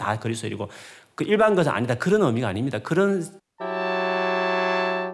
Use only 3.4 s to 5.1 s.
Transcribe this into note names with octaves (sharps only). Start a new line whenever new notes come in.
F#3 E4 G4 A5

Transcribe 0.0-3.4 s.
다 그리스도 일이고 그 일반 것은 아니다. 그런 의미가 아닙니다. 그런